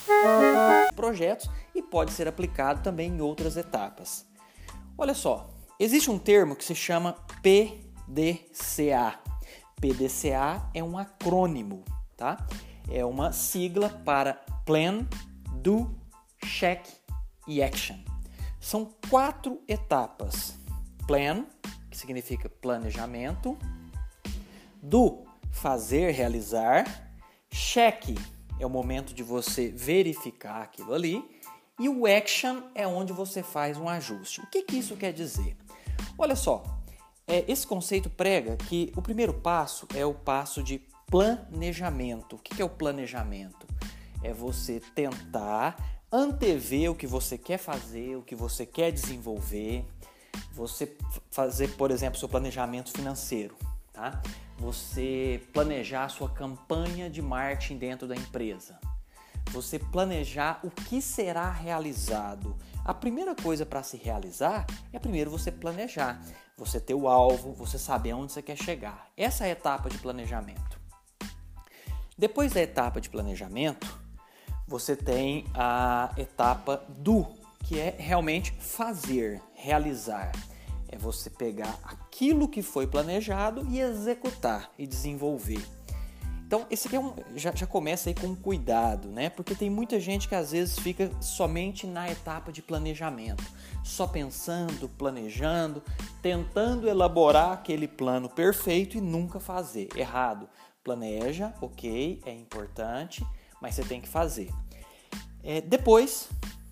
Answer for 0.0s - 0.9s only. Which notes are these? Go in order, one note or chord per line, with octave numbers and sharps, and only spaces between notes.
G#4
A3 D#5
C#4 G#4 D#5
A3 F#5
D#4 G#4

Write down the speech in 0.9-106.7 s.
projetos e pode ser aplicado também em outras etapas. Olha só, existe um termo que se chama PDCA. PDCA é um acrônimo, tá? É uma sigla para Plan, Do, Check e Action. São quatro etapas: Plan, que significa planejamento, Do, fazer, realizar, Check é o momento de você verificar aquilo ali. E o action é onde você faz um ajuste. O que, que isso quer dizer? Olha só, é, esse conceito prega que o primeiro passo é o passo de planejamento. O que, que é o planejamento? É você tentar antever o que você quer fazer, o que você quer desenvolver. Você fazer, por exemplo, seu planejamento financeiro, tá? você planejar a sua campanha de marketing dentro da empresa. Você planejar o que será realizado. A primeira coisa para se realizar é primeiro você planejar, você ter o alvo, você saber onde você quer chegar. Essa é a etapa de planejamento. Depois da etapa de planejamento, você tem a etapa do, que é realmente fazer, realizar. É você pegar aquilo que foi planejado e executar e desenvolver. Então, esse aqui é um, já, já começa aí com cuidado, né? Porque tem muita gente que às vezes fica somente na etapa de planejamento, só pensando, planejando, tentando elaborar aquele plano perfeito e nunca fazer. Errado. Planeja, ok, é importante, mas você tem que fazer. É, depois,